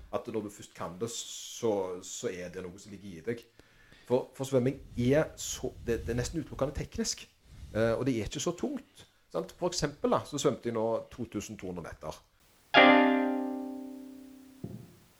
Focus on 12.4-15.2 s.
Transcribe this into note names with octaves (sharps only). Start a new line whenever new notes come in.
C4 D4 G4 D#5 F5 G#5